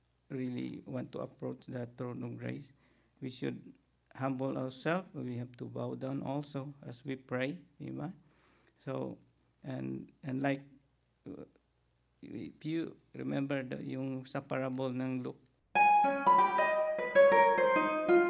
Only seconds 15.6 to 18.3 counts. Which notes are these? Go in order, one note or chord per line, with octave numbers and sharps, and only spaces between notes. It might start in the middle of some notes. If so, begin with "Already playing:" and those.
G#5
C#4
B5
G4
D#5
B4
C#5
A#4
C5
D#4
F4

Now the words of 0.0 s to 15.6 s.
really want to approach the throne of grace, we should humble ourselves. We have to bow down also as we pray, diba? So, and and like uh, if you remember the, yung sa parable ng Luke